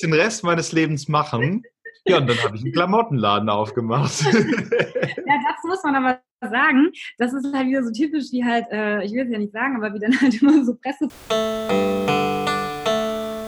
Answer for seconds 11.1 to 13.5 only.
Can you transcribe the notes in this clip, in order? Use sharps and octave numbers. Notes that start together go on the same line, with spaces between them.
A3
G2
D3
D4
A3